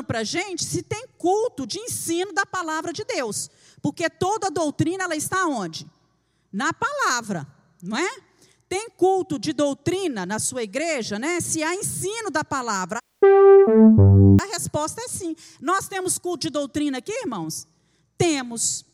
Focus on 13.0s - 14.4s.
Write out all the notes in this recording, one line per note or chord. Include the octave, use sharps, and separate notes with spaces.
G4
A3
G2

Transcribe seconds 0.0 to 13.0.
para a gente se tem culto de ensino da palavra de Deus. Porque toda doutrina ela está onde? Na palavra, não é? Tem culto de doutrina na sua igreja, né? Se há ensino da palavra,